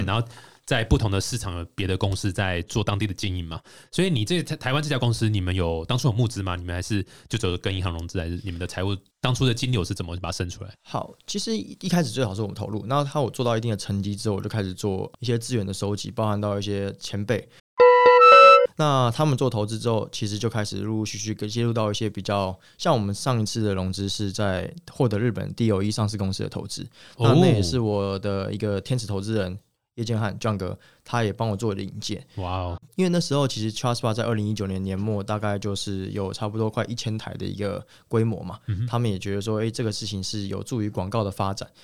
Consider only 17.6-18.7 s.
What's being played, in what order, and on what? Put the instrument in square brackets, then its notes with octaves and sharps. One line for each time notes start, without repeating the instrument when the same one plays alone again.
[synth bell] B4 [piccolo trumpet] B5
[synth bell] B4
[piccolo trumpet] E6
[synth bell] C#5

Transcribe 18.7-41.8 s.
那他们做投资之后，其实就开始陆陆续续跟接入到一些比较像我们上一次的融资是在获得日本第有一上市公司的投资，那那也是我的一个天使投资人。叶建汉，John 哥，他也帮我做了引荐。哇哦！因为那时候其实 Trust Bar 在二零一九年年末大概就是有差不多快一千台的一个规模嘛，他们也觉得说，哎，这个事情是有助于广告的发展，